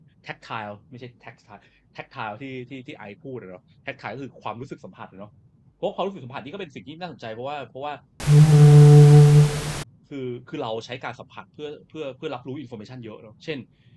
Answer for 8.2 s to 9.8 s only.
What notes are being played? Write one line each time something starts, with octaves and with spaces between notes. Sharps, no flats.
D3
D#3
D3